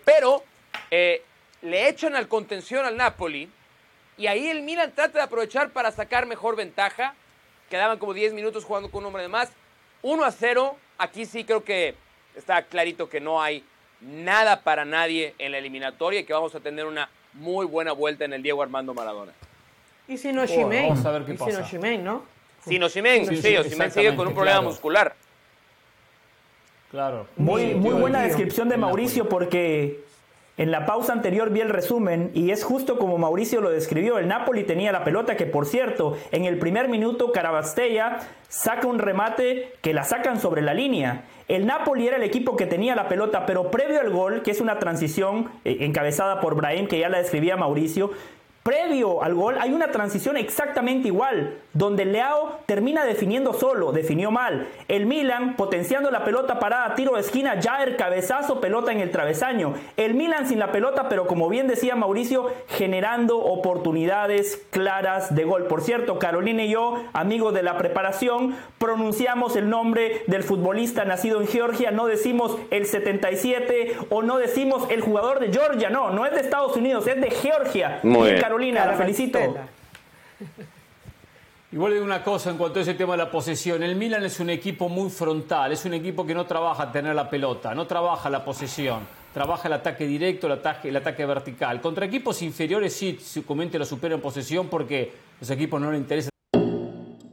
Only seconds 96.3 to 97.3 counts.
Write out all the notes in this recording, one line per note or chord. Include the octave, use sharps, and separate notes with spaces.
A#1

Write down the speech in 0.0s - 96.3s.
Pero eh, le echan al contención al Napoli. Y ahí el Milan trata de aprovechar para sacar mejor ventaja. Quedaban como 10 minutos jugando con un hombre de más. 1 a 0. Aquí sí creo que está clarito que no hay nada para nadie en la eliminatoria y que vamos a tener una muy buena vuelta en el Diego Armando Maradona. Y si no Osimhen. vamos a ver qué y si no Osimhen, ¿no? Sin Sí, sí, sí, Osimhen sigue con un exactamente, problema claro. muscular. Claro. Muy, Sí, muy tío, buena descripción de Mauricio porque en la pausa anterior vi el resumen y es justo como Mauricio lo describió. El Napoli tenía la pelota que, por cierto, en el primer minuto Carabastella saca un remate que la sacan sobre la línea. El Napoli era el equipo que tenía la pelota, pero previo al gol, que es una transición eh, encabezada por Brahim, que ya la describía Mauricio, Previo al gol hay una transición exactamente igual, donde Leao termina definiendo solo, definió mal. El Milan potenciando la pelota parada, tiro de esquina, Jair cabezazo, pelota en el travesaño. El Milan sin la pelota, pero como bien decía Mauricio, generando oportunidades claras de gol. Por cierto, Carolina y yo, amigos de la preparación, pronunciamos el nombre del futbolista nacido en Georgia, no decimos el 77 o no decimos el jugador de Georgia, no, no es de Estados Unidos, es de Georgia. Muy Bien. Carolina, la felicito. Igual digo una cosa en cuanto a ese tema de la posesión. El Milan es un equipo muy frontal, es un equipo que no trabaja tener la pelota, no trabaja la posesión, trabaja el ataque directo, el ataque, el ataque vertical. Contra equipos inferiores sí, comúnmente lo superan en posesión porque los equipos no les interesa